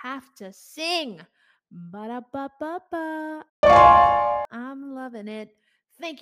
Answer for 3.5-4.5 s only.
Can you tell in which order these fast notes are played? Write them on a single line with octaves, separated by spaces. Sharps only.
D5 C#6 F5 G#5 C6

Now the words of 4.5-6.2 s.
I'm loving it. Thank